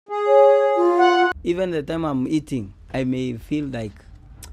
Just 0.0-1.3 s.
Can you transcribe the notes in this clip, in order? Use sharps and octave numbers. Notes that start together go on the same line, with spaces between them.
G#4
C#5
F4
F#5